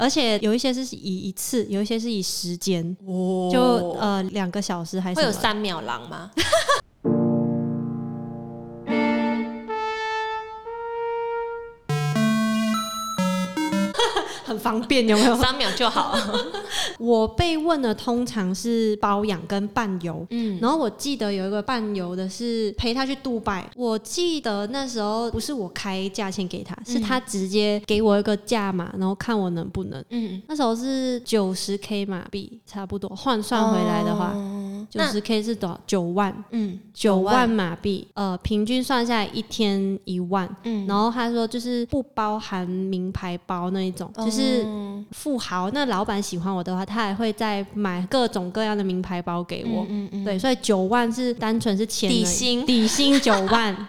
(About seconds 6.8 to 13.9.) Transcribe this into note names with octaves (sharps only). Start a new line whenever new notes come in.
A#2 D3 F3
A#3 D4 A4
A4
A#4
D3
A3
E6
F#3
D#4
G3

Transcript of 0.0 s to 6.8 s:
而且有一些是以一次，有一些是以时间，哦就呃两个小时还是会有三秒狼吗？